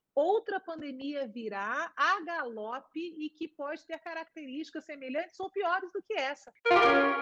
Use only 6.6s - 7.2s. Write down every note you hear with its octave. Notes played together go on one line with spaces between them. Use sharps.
A#4
F4
G4
A#4
C#4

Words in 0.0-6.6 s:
outra pandemia virá a galope e que pode ter características semelhantes ou piores do que essa.